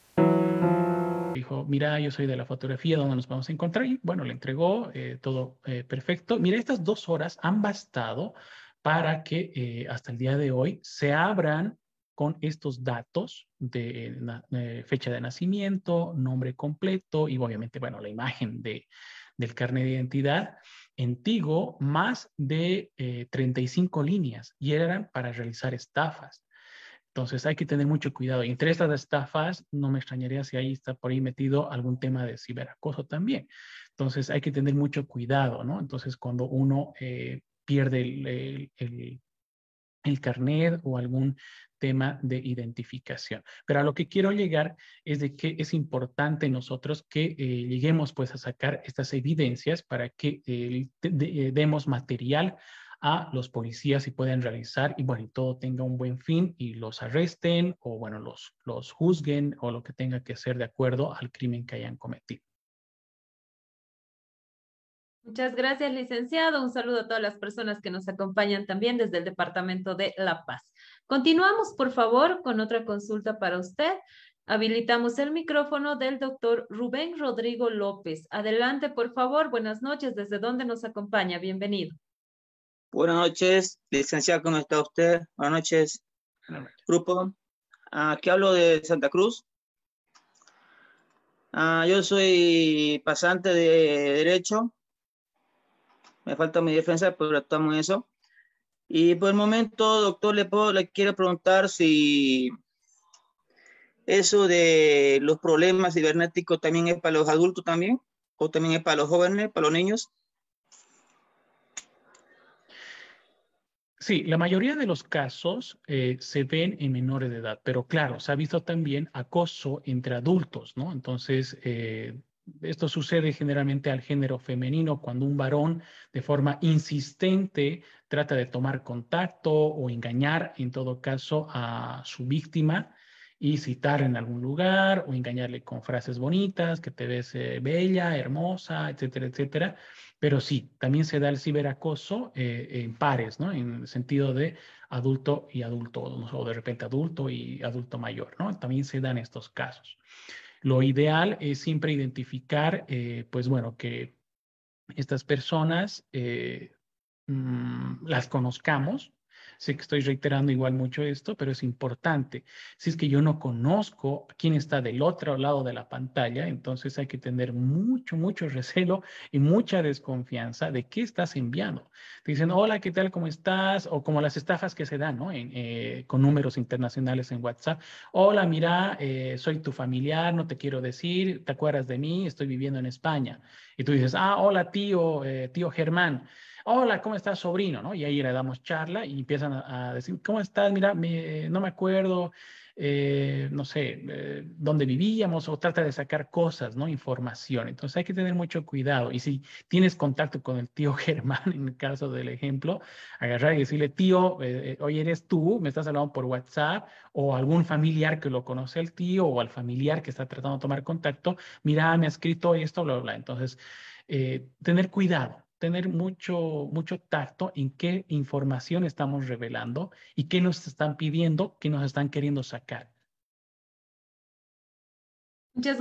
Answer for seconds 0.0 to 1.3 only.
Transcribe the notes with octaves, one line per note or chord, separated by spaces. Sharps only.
E3 F#3
F3